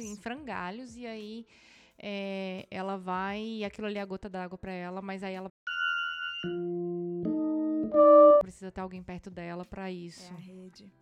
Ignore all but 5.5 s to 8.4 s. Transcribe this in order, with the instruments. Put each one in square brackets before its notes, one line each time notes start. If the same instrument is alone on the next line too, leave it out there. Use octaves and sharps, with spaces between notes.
[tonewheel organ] F6 F#6
F3
A3 D#4
[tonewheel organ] D#4 [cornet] D5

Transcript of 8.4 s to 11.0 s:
precisa ter alguém perto dela para isso. É a rede.